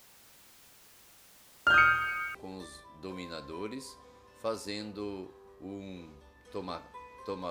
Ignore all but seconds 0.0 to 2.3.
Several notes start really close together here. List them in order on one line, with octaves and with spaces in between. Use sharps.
F6 G6 D#6 C#7